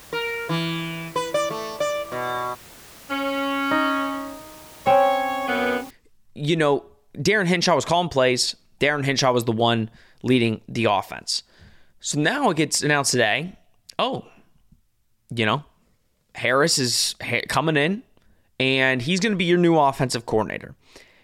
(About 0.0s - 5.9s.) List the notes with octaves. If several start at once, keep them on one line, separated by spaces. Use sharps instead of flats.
A#4
E3
B4
D5
A3
D5
B2
C#4
D#4
C4 C#4 C#5
F#2 B3